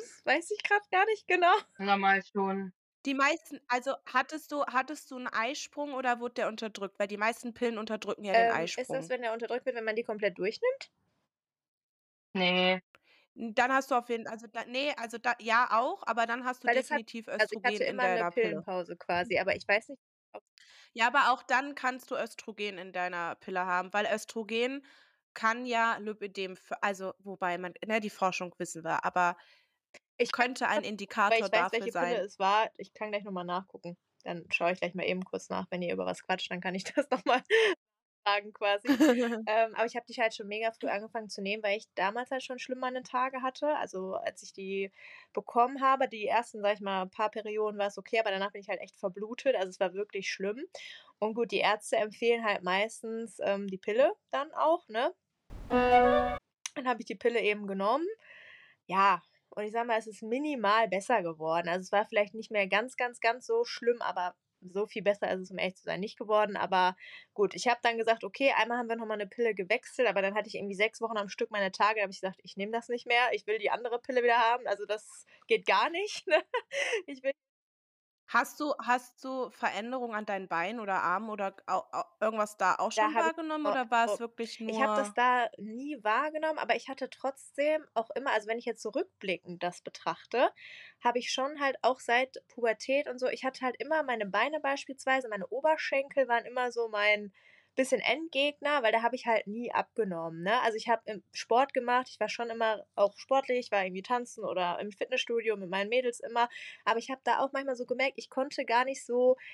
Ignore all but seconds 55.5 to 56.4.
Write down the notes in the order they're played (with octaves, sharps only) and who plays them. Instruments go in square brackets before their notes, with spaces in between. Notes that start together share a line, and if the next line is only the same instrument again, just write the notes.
[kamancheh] B3
[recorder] F#5
C#5
D5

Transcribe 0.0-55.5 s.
das weiß ich grad gar nicht genau. Normal schon. Die meisten also, hattest du hattest du 'n Eisprung oder wurde der unterdrückt? Weil die meisten Pillen unterdrücken ja den Ähm, ist das, Eisprung. wenn der unterdrückt wird, wenn man die komplett durchnimmt? Ne. Hm, dann hast du auf jeden also, da ne, also, da ja auch, aber dann hast du Weil das hat definitiv also, ich Östrogen hatte in immer 'ne deiner Pille. Pillenpause quasi, aber ich weiß nicht, ob Ja, aber auch dann kannst du Östrogen in deiner Pille haben, weil Östrogen kann ja Lipödem also, wobei man ne, die Forschung wissen wir, aber Ich könnte ein Indikator ich weiß, dafür welche Pille sein. es war. Ich kann gleich noch mal nachgucken. Dann schaue ich gleich mal eben kurz nach. Wenn ihr über was quatscht, dann kann ich das noch mal sagen quasi. Ähm, aber ich habe die halt schon mega früh angefangen zu nehmen, weil ich damals halt schon schlimm meine Tage hatte. Also, als ich die bekommen habe, die ersten, sage ich mal, paar Perioden war's okay, aber danach bin ich halt echt verblutet. Also, es war wirklich schlimm. Und gut, die Ärzte empfehlen halt meistens, ähm, die Pille dann auch, ne?